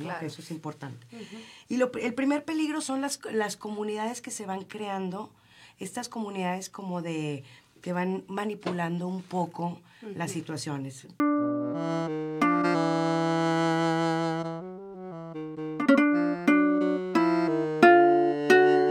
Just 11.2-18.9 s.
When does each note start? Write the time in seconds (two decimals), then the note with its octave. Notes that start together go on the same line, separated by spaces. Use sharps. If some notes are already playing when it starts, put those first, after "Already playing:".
Already playing: D4
11.39 B2
11.74 E3
12.08 D#3
12.41 F3 D4
12.64 F3
12.75 E3
14.44 E3
14.61 F#3
14.79 G3
14.95 F#3
15.12 E3
15.34 D#3
15.57 D#3
15.80 D4
15.88 C#4
15.97 D4
16.13 F3
16.47 F#3 D4
16.81 F#3
17.15 F3 E4
17.48 D#3
17.83 D3 F4
18.50 F#4